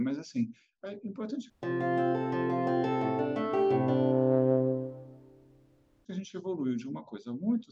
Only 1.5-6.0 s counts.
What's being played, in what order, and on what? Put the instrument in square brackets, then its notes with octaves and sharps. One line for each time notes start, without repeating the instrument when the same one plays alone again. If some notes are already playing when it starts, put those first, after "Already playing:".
[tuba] C3 [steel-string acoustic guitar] F3
[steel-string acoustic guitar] F4
C4
A4
F3
F4
C4
A4
A2
D4
A3
G4
[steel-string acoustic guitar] A2 [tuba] C3
[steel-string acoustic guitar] D4